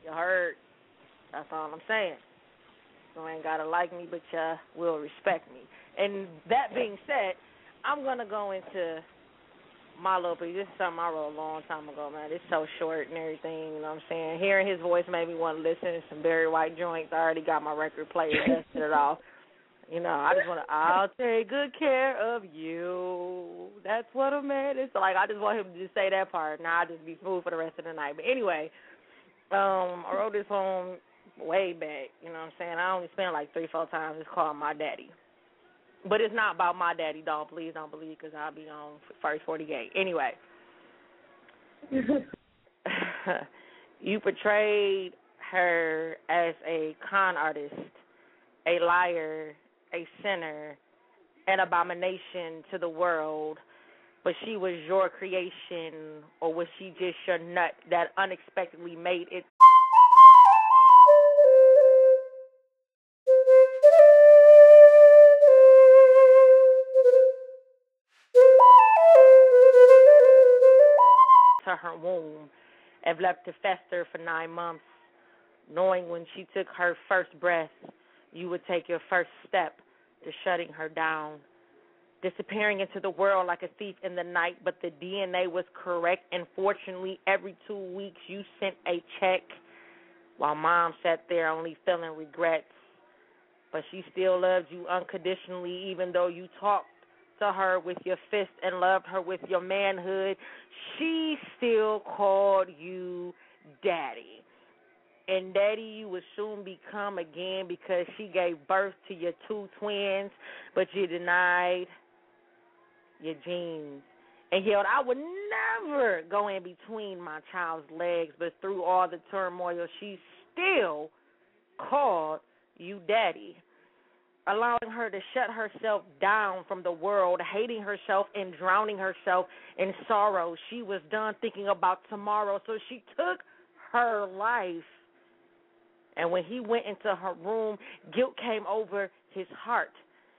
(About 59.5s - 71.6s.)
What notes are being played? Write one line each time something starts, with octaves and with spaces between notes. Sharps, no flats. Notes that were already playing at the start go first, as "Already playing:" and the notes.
C6
A5
B5
B5
C6
B5
G5
A5
C6
B5
D5
D5
C5
D5
C5
C5
C5
D5
E5
D5
D5
C5
C5
B4
C5
B4
C5
B5
A5
E5
C5
B4
C5
B4
C5
D5
B4
C5
B4
C5
D5
B5
C6
C6
B5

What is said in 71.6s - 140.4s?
to her womb and left to fester for nine months, knowing when she took her first breath, you would take your first step to shutting her down? disappearing into the world like a thief in the night, but the DNA was correct. And fortunately, every two weeks you sent a check while mom sat there only feeling regrets. But she still loved you unconditionally, even though you talked to her with your fist and loved her with your manhood. She still called you daddy. And daddy, you would soon become again because she gave birth to your two twins, but you denied your genes. And yelled, I would never go in between my child's legs, but through all the turmoil, she still called you daddy. Allowing her to shut herself down from the world, hating herself and drowning herself in sorrow. She was done thinking about tomorrow, so she took her life And when he went into her room, guilt came over his heart.